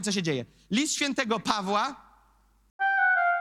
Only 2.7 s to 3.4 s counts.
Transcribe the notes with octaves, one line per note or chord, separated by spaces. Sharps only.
G5
F#5
F5